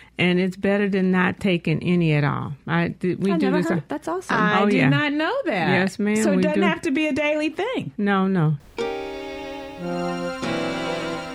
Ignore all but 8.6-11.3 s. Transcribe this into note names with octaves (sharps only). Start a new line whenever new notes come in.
C#4 D#4 G4 A#4
F3 C4 F6
B1 A#2 E3 F#3 D4 E4 B4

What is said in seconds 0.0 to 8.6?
and it's better than not taking any at all. I we I do this. Heard, that's awesome. I oh, did yeah. not know that. Yes, ma'am. So it doesn't do. have to be a daily thing. No, no.